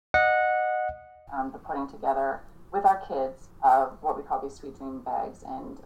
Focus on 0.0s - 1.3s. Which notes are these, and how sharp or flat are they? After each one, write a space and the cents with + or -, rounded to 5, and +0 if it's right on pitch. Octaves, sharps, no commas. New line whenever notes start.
D#5 -15 F#5 -15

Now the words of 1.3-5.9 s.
um, the putting together with our kids of what we call these sweet dream bags, and